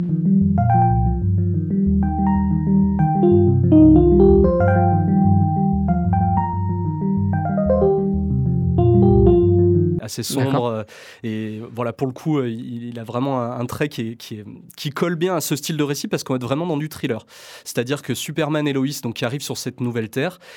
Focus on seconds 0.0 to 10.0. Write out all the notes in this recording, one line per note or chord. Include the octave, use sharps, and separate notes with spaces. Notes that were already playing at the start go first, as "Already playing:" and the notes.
Already playing: F3
D#3
G3
F2
A#2 F5
G5
F3
G5
C2
F3
G2
F3
D#3
G3
D#2
D#3 G5
G3
A#5
D#2
D#3
G3
D#2
D#3 G5
G3
F4
G2
C3
F3
D#4
C2
D#3 F4
G3
G4
D#2
F3 C5
G2 F5
G5
F3
D#3
G3
G2
D#3
G3
D#2
F3 F5
G2
G5
F3
F3 A#5
G2
F3
D#3
G3
G2
D#3 G5
F5
G3
D#5
D#2 C5
D#3 G4
G3
D#2
C3
F3
F2
A#2 F4
G3
G4
C2
F3 F4
G2
F3
D#3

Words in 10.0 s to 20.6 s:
assez sombre. Euh, Et voilà, pour le coup, euh, il, il a vraiment un, un trait qui, est, qui, est- qui colle bien à ce style de récit parce qu'on est vraiment dans du thriller. C'est-à-dire que Superman et Lois, donc, qui arrivent sur cette nouvelle Terre,